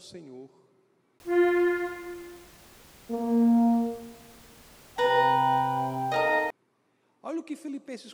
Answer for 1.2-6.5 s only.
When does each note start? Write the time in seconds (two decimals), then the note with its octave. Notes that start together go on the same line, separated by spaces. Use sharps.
1.25 F4
3.11 A#3
4.98 C3 B4 G5 A#5
6.12 D#4 A4 A#4 D#5 F5 A#5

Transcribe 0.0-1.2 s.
Senhor.